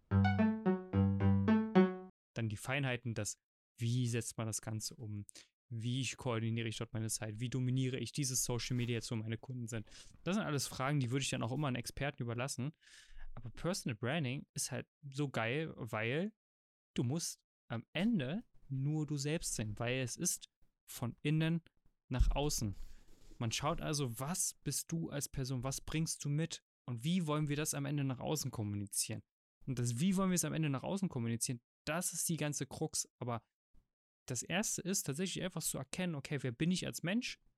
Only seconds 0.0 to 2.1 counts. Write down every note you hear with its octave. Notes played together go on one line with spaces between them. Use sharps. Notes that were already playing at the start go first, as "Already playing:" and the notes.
G2
F#5
A3
F#3
G2
G2
A3
F#3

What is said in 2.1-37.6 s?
dann die Feinheiten, das, wie setzt man das Ganze um, wie koordiniere ich dort meine Zeit? Wie dominiere ich dieses Social Media jetzt, wo meine Kunden sind? Das sind alles Fragen, die würde ich dann auch immer an Experten überlassen. Aber Personal Branding ist halt so geil, weil du musst am Ende nur du selbst sein, weil es ist von innen nach außen. Man schaut also, was bist du als Person, was bringst du mit und wie wollen wir das am Ende nach außen kommunizieren? Und das, wie wollen wir es am Ende nach außen kommunizieren, das ist die ganze Krux. Aber das erste ist tatsächlich einfach zu erkennen, okay, wer bin ich als Mensch?